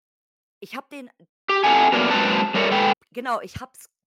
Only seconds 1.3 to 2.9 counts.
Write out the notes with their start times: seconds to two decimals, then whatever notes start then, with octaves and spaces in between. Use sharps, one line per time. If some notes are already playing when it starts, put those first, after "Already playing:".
1.49 G4
1.64 C4 E4 A4 E5 F#5 G#5
1.92 F#3 A#3 B3 D4 A#4 D5
2.11 F#3 G#3 A#3 C4 B4 A5
2.54 G3 A3 A#4 C#5 D5
2.71 A#2 G#3 A4 B4 G5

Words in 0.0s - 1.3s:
ich habe den